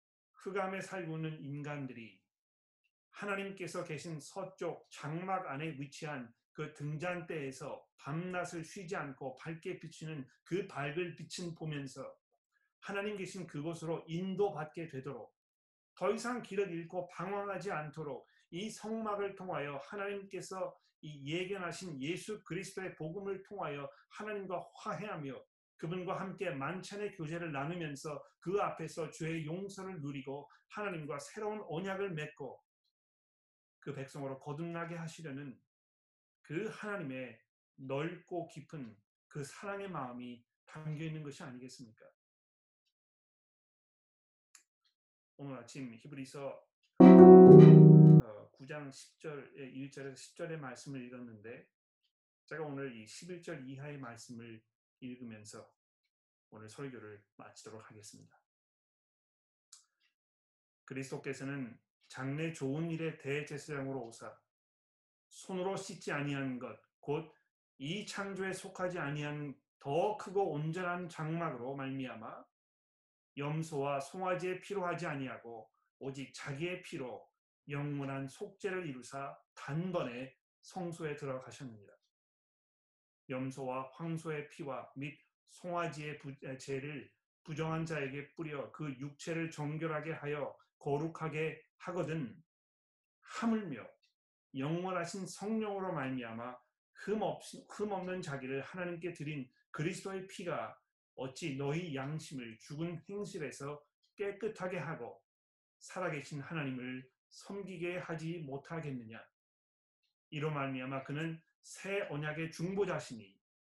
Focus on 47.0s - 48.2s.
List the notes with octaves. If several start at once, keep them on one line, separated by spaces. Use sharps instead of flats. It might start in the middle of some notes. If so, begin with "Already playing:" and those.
Already playing: F#3 C4 E4 F#4
F#4
D#3 F#3 B3 G4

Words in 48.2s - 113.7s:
9장 10절 1절에서 10절의 말씀을 읽었는데 제가 오늘 이 11절 이하의 말씀을 읽으면서 오늘 설교를 마치도록 하겠습니다. 그리스도께서는 장래 좋은 일의 대제사장으로 오사 손으로 씻지 아니한 것 곧 이 창조에 속하지 아니한 더 크고 온전한 장막으로 말미암아 염소와 송아지에 피로 하지 아니하고 오직 자기의 피로 영원한 속죄를 이루사 단번에 성소에 들어가셨느니라. 염소와 황소의 피와 및 송아지의 죄를 부정한 자에게 뿌려 그 육체를 정결하게 하여 거룩하게 하거든. 하물며 영원하신 성령으로 말미암아 흠 없는 자기를 하나님께 드린 그리스도의 피가 어찌 너희 양심을 죽은 행실에서 깨끗하게 하고 살아계신 하나님을 섬기게 하지 못하겠느냐? 이로 말미암아 그는 새 언약의 중보자시니